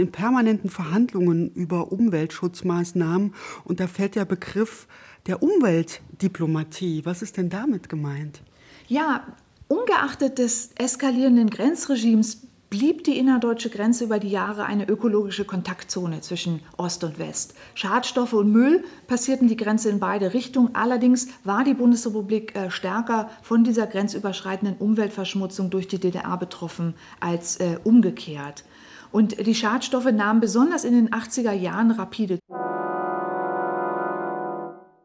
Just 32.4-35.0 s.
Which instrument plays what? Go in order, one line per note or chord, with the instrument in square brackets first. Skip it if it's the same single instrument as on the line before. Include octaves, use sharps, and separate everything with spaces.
[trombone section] E3 F#3 G#3 B3 D4 F4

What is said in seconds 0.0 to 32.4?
in permanenten Verhandlungen über Umweltschutzmaßnahmen und da fällt der Begriff der Umweltdiplomatie. Was ist denn damit gemeint? Ja, ungeachtet des eskalierenden Grenzregimes blieb die innerdeutsche Grenze über die Jahre eine ökologische Kontaktzone zwischen Ost und West. Schadstoffe und Müll passierten die Grenze in beide Richtungen. Allerdings war die Bundesrepublik äh, stärker von dieser grenzüberschreitenden Umweltverschmutzung durch die DDR betroffen als äh, umgekehrt. Und die Schadstoffe nahmen besonders in den 80er Jahren rapide